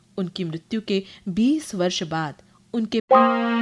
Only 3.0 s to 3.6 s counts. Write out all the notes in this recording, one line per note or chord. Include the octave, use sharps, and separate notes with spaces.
A#3 C5 G5 C6 D#6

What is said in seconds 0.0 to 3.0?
उनकी मृत्यु के 20 वर्ष बाद उनके